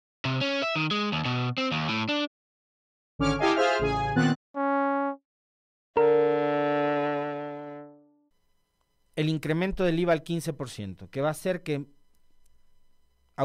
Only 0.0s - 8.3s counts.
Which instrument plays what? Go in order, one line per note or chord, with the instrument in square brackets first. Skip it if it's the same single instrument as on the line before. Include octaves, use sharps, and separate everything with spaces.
[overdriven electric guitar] C3
C#4
E5
D#3
G#3
D#2
B2
C4
D#2
A2
D4
[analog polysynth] G#1 D3 C#4 C#5 D6 F6
E4 G4 A4 D#5 F5 G#5
F4 G#4 C5 E5 F6
A1 C#3 G#4 G#5
A#2 D#3 B3 C4 F#6 A6
[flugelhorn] C#4
[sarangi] D3 [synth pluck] A#4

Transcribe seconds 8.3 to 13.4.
el incremento del IVA al 15%, que va a hacer que a